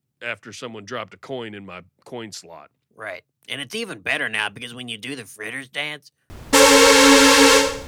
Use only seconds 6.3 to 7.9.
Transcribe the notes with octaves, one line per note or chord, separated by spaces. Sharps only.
C#4 A4 A#4 C5 C#5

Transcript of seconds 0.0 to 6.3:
after someone dropped a coin in my coin slot. Right. And it's even better now because when you do the fritters dance,